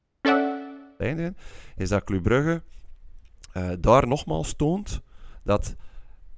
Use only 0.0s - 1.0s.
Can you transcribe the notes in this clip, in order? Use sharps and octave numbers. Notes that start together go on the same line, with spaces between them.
C#4 A4 D5 E5 F#5